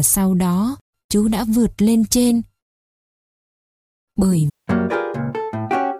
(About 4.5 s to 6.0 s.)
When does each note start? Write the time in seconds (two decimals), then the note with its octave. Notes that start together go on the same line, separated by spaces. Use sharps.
4.69 F#2 F#3 G3 A#3
4.90 F4 G4 G#4 A#4 B4 D5
5.14 C#2 A#2
5.35 A4
5.53 A2
5.71 C#4 D4 F#4 G4